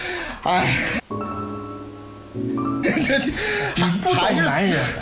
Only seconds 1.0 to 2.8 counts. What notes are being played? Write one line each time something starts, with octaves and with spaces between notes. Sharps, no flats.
G#2 G#3 D4 C#6
E6
E6
B2 A3 C#4 E4
D6
E6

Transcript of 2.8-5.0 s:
这 这你不懂还是男人